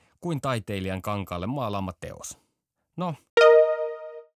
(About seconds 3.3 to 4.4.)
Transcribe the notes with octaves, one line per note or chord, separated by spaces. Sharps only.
A#4 D#5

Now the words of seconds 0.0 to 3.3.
kuin taiteilijan kankaalle maalaama teos? No,